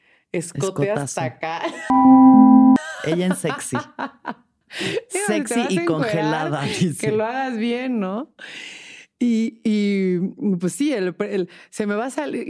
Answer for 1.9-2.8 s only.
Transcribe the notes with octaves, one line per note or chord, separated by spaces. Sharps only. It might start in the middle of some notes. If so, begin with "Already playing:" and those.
Already playing: C4 G5 B5
C4
A3